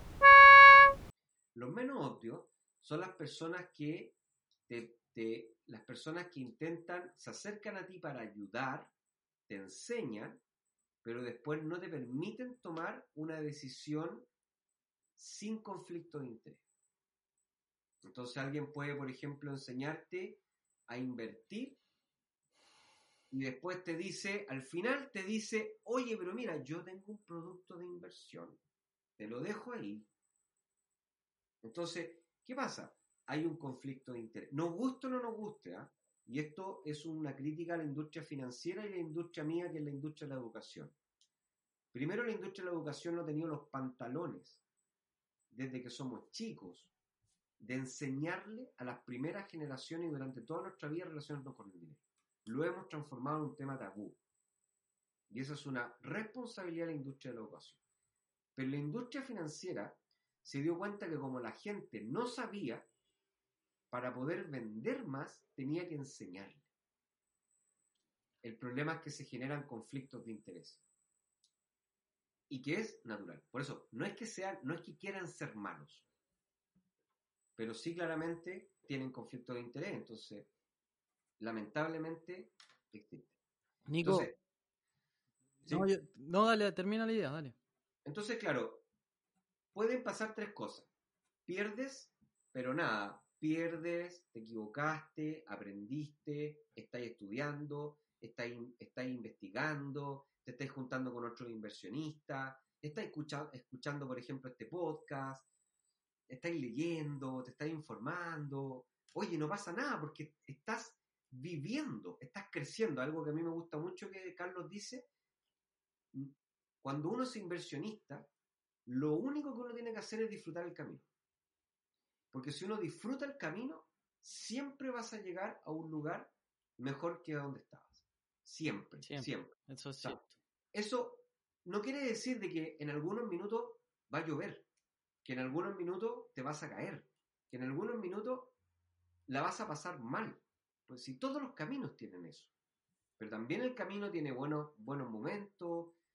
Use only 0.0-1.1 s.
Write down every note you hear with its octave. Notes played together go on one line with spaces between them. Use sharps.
C#5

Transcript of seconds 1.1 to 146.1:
Los menos obvios son las personas que te- las personas que intentan, se acercan a ti para ayudar, te enseñan, pero después no te permiten tomar una decisión sin conflicto de interés. Entonces alguien puede, por ejemplo, enseñarte a invertir y después te dice, al final te dice, oye, pero mira, yo tengo un producto de inversión, te lo dejo ahí. Entonces, ¿qué pasa? Hay un conflicto de interés. Nos guste o no nos guste, ¿ah? Y esto es una crítica a la industria financiera y la industria mía, que es la industria de la educación. Primero, la industria de la educación no ha tenido los pantalones, desde que somos chicos, de enseñarle a las primeras generaciones y durante toda nuestra vida relacionarnos con el dinero. Lo hemos transformado en un tema tabú. Y esa es una responsabilidad de la industria de la educación. Pero la industria financiera se dio cuenta que como la gente no sabía, para poder vender más tenía que enseñarle. El problema es que se generan conflictos de interés. Y que es natural. Por eso, no es que sean, no es que quieran ser malos. Pero sí claramente tienen conflictos de interés. Entonces, lamentablemente, existe. Nico, Entonces, ¿sí? no, yo- no, dale, termina la idea, dale. Entonces, claro, pueden pasar tres cosas. Pierdes, pero nada, pierdes, te equivocaste, aprendiste, estás estudiando, estás, estás investigando, te estás juntando con otros inversionistas, estás escucha- escuchando, por ejemplo, este podcast, estás leyendo, te estás informando. Oye, no pasa nada porque estás viviendo, estás creciendo. Algo que a mí me gusta mucho que Carlos dice, cuando uno es inversionista, lo único que uno tiene que hacer es disfrutar el camino. Porque si uno disfruta el camino, siempre vas a llegar a un lugar mejor que donde estabas. Siempre, siempre. Eso es cierto. Eso no quiere decir de que en algunos minutos va a llover, que en algunos minutos te vas a caer, que en algunos minutos la vas a pasar mal. Pues si todos los caminos tienen eso. Pero también el camino tiene buenos, buenos momentos,